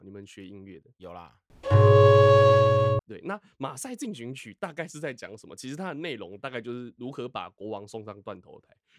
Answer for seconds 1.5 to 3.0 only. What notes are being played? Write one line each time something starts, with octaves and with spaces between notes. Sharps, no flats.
G#2 B2 C#5